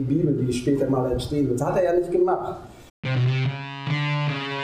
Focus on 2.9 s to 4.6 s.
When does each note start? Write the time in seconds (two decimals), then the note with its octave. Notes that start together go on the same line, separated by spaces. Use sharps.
3.05 C3
3.16 B2
3.26 C3
3.46 C#3
3.86 D3
4.27 C#3